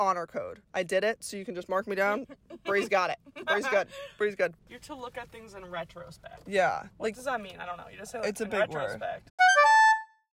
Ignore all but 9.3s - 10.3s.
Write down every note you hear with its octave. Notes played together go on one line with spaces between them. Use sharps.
F#5
G6
D5
A5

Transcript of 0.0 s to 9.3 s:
Honor code. I did it, so you can just mark me down. Bree's got it. Bree's good. Bree's good. You're to look at things in retrospect. Yeah, like What like does that mean? I don't know. You just say like, it's a in big word. retrospect.